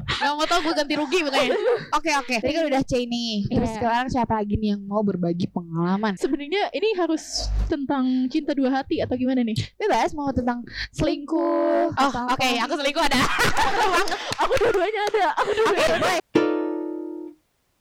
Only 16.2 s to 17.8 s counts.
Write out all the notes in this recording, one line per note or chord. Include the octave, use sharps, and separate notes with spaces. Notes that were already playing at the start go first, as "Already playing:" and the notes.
D#4 F4 A4 B4 C#5 D5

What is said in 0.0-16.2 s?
Gak mau tau gue ganti rugi pokoknya. Oke oke. Tadi kan udah C nih. Terus Iya. sekarang siapa lagi nih yang mau berbagi pengalaman? Sebenarnya ini harus tentang cinta dua hati atau gimana nih? Bebas mau tentang selingkuh. Oh, oke, aku selingkuh ada. Aku dua-duanya ada. Aku Oke, boleh.